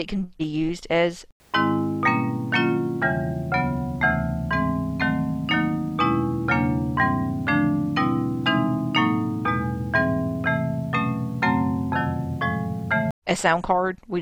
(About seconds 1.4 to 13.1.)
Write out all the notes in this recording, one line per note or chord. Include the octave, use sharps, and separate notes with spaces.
G#2 D#3 G#3 C4 E4
B2 G3 A#3 C#4
D#3 F#3 A#3 C#4 F4
E2 C#3 E3 G3
D2 C#3 F#3 B3
D2 C3 E3 A3
G#2 E3 G#3 C4
D#3 F#3 A3 C4
D#3 F#3 A#3 D#4
E2 B2 G#3 C#4 E4
E2 C#3 F#3 A#3 D4
G#2 E3 G3 C4
D3 F3 A3 D4
B2 G3 C4 E4
C3 E3 G#3 C4 D#4
A2 F#3 A#3 D#4
E2 B2 G#3
G#2 E3 G3 C4
C3 E3 A3
B2 F#3 A3 C#4
F#2 C#3 F#3 A3 C4
F2 C3 D#3 F#3
A2 F3 G#3
C#3 E3 A3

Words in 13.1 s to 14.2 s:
a sound card, we